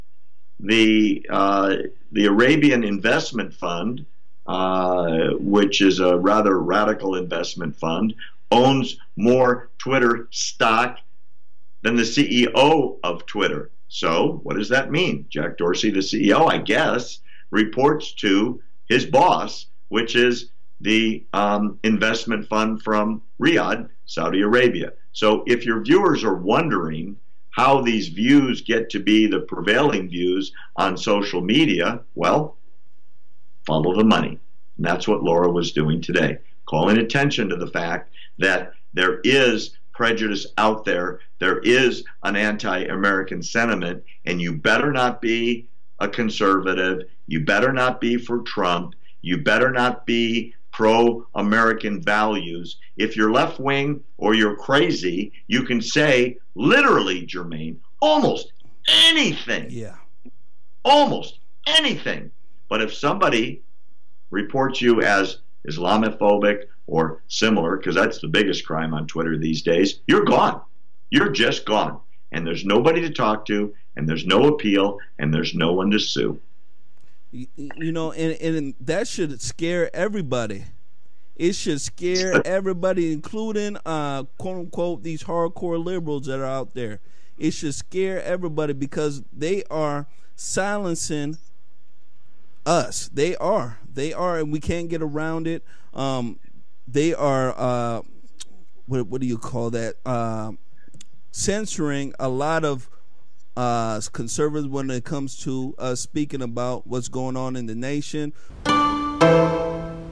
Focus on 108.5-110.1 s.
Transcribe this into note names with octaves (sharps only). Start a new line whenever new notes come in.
D4 D5
E3 A4 C5